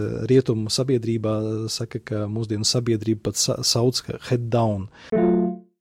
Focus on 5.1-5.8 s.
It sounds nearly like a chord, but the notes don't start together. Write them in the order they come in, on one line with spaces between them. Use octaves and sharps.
A3 F#3 F4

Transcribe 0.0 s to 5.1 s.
rietumu sabiedrībā saka, ka mūsdienu sabiedrība pat sauc, ka head down,